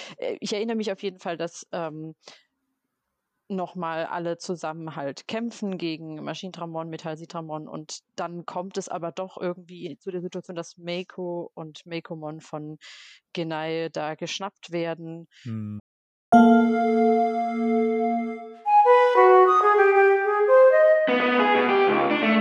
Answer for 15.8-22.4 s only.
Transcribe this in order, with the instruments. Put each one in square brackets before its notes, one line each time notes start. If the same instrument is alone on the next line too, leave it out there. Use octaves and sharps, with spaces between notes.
[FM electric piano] A#3 A4 F5
[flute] G#5
B4
F#4
D#6
G#4
G4
G4
G#4
C5
D#5
[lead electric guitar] B3
B3
G#4
B2
G4
C#2
D4
A3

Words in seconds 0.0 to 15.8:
äh, ich erinnere mich auf jeden Fall, dass ähm, nochmal alle zusammen halt kämpfen gegen Maschinentramon, Metallsitramon und dann kommt es aber doch irgendwie zu der Situation, dass Meiko und Meikomon von Genai da geschnappt werden hm.